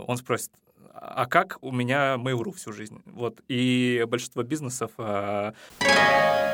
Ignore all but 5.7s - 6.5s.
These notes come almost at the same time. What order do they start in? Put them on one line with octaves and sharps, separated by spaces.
B5 C#5 G#5 F5 D#5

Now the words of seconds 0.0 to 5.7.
Он спросит, а как у меня Mail.ru всю жизнь? Вот. И большинство бизнесов, а,